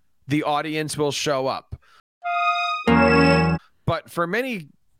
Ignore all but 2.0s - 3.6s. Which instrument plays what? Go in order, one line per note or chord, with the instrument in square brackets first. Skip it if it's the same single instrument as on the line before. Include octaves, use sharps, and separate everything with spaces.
[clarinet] F5 [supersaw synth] D#6
[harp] E2 F#3 [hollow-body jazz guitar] A#3 [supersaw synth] C#4 E7 [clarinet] A#4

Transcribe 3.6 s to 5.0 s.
But for many